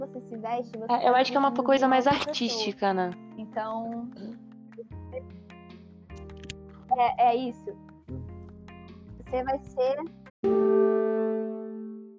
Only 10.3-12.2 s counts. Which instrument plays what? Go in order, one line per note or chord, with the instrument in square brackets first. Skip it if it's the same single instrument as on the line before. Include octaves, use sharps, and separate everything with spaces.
[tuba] A3 [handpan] G4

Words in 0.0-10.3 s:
você se veste, você. É, eu acho que é uma coisa mais outra pessoa. artística, né? Então. É, é isso. Você vai ser.